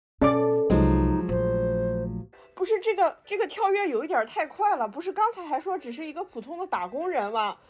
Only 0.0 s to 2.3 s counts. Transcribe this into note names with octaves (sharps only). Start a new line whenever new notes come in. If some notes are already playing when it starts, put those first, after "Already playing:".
B2 C#4 A4 D5 D6
C2 F3 F#3 G#3 D#4
A#1 A3 C5